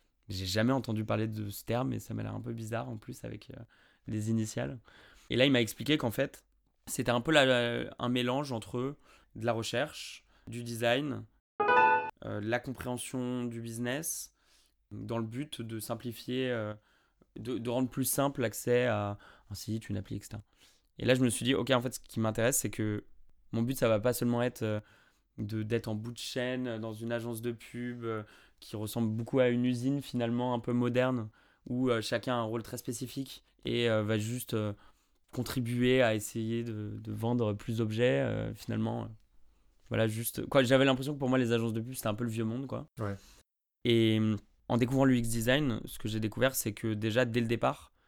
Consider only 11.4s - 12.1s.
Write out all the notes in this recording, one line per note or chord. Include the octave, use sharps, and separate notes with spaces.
G#4
B4
A5